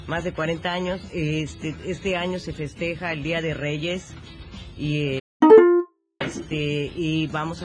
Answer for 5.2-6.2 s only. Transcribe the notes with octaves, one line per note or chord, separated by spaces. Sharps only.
D#4
A4
F4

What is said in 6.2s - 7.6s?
este y vamos